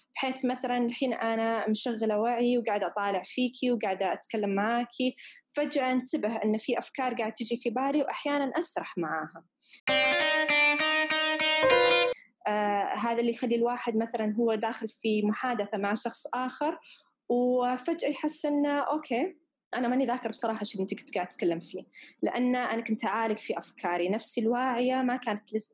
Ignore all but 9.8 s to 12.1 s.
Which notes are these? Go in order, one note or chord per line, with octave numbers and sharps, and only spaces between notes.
C4 D5
F4
D#4
D4
D#4
D#4
D#4
C5
F4 B4
F4